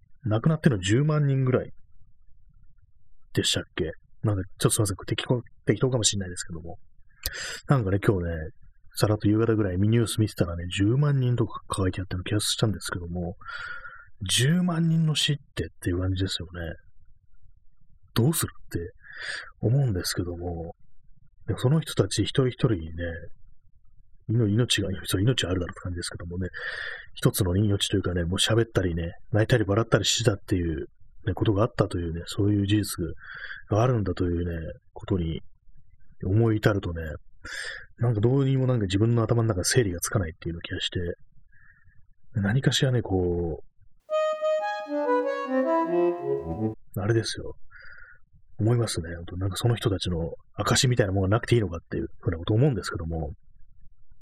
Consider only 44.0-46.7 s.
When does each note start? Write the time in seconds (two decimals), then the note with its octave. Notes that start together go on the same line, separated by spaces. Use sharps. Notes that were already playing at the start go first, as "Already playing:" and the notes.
44.12 D#5
44.42 D#5
44.62 G#5
44.88 D4
45.06 B4
45.25 C#5
45.46 C4
45.64 E4
45.86 F3
46.20 C#3
46.40 E2
46.54 A2